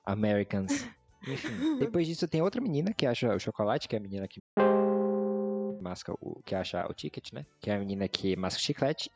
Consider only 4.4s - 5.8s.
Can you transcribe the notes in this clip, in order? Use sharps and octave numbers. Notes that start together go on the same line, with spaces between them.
G#3 G4 C5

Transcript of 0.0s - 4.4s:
Americans. Enfim, depois disso tem outra menina que acha o chocolate, que é a menina que